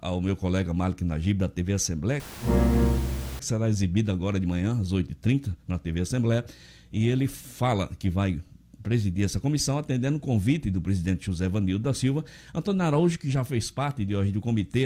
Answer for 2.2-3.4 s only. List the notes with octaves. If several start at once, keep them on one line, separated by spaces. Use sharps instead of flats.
C2 A#2 F#3 A#3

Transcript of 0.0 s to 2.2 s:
ao meu colega Malik Najib da TV Assembleia,